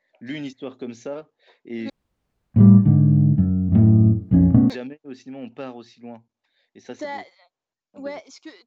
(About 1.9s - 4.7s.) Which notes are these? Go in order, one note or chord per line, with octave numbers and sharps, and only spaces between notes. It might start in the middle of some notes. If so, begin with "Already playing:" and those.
A2 F#3 G3
G#2 D3
F#2
F#2 A2
B1 F2 C#4
B2 A3 B3 C#4